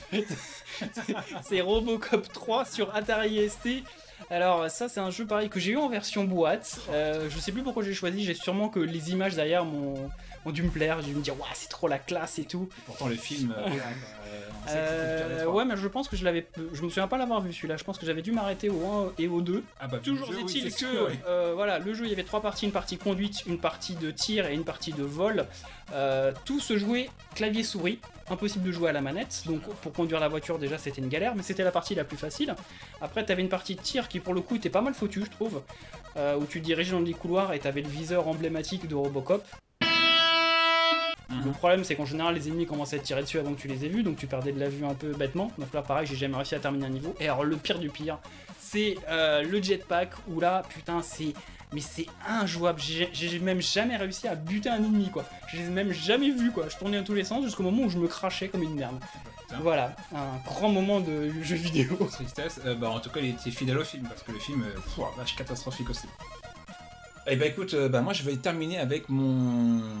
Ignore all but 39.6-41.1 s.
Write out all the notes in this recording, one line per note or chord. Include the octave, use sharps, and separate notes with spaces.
E4